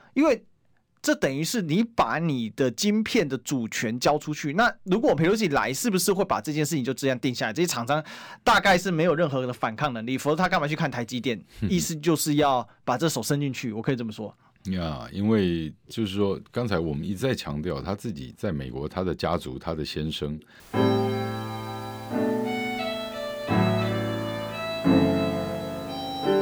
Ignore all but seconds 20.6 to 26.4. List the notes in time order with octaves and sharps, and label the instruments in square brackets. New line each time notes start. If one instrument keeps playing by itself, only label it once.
[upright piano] A2 G3 C4 [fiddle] G5
[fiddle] G5
[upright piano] B2 A3 D4
[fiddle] F#5
E5
D5
[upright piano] A1 A2 F#3 [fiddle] E5
[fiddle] D5
E5
[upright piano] F#1 F#2 E3 A3 C4
[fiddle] G5
[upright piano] D3 G3